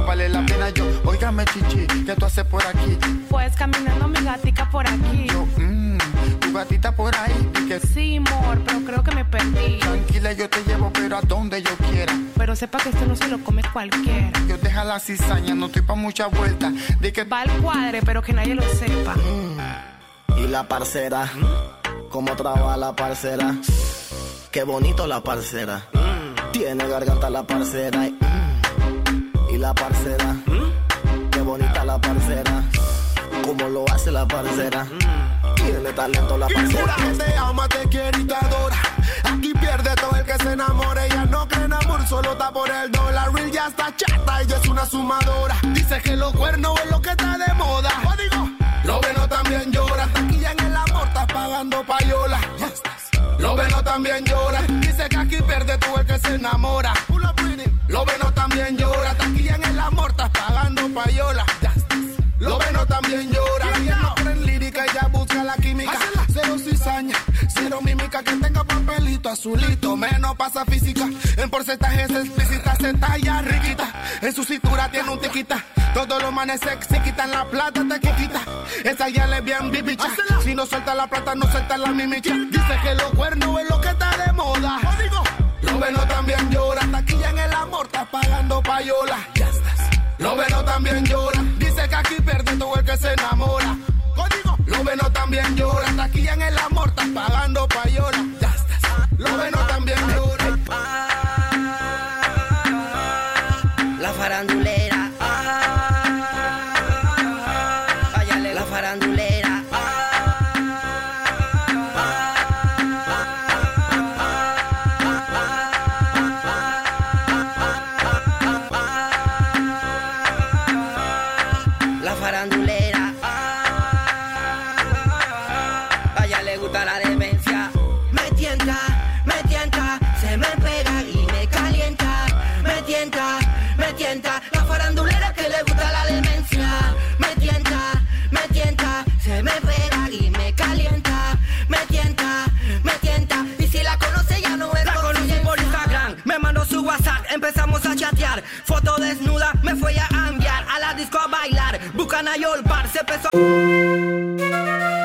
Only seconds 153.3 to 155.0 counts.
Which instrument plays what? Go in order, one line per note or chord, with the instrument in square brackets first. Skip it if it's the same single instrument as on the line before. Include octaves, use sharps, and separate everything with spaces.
[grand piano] F3 [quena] C5
[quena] C#5
F5
D#5
F5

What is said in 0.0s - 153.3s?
vale la pena. Yo, óigame, chichi, ¿qué tú haces por aquí? Pues caminando mi gatica por aquí. Mmm, tu gatita por ahí. Y que Sí, amor, pero creo que me perdí. tranquila, yo te llevo, pero a donde yo quiera. Pero sepa que esto no se lo come cualquiera. Yo deja la cizaña, no estoy pa' mucha vuelta. De que Va al cuadre, pero que nadie lo sepa. Y la parcera, cómo trabaja la parcera. Qué bonito la parcera. Tiene garganta la parcera. Y, y la parcera, qué bonita la parcera. Cómo lo hace la parcera. Tiene talento la parcera. te ama, te quiere y te adora. Aquí pierde todo el que se enamore. Ella no cree en amor, solo está por el dólar. Real ya está chata, ella es una sumadora. Dice que los cuernos es lo que está de moda. Código. Lo veno también llora. Taquilla en el amor, está pagando payola. Lo veno también llora. Dice que aquí pierde todo el que se enamora. Lo veno también llora. Taquilla en el amor, estás pagando payola. Lo veno también llora. La química. Cero cizaña, cero mímica, que tenga papelito azulito, menos pasa física. En porcentajes explícitas se talla riquita. En su cintura tiene un tiquita. Todos los manes sexy quitan la plata, te quita. Esa ya le bien bibicha. Si no suelta la plata, no suelta la mimicha. Dice que los cuernos es lo que está de moda. Lo veno también llora. Taquilla en el amor, está pagando payola. Ya estás. Lo veno también llora. Dice que aquí pierde todo el que se enamora los venos también lloran. Aquí en el amor están pagando payola. Los venos también empezó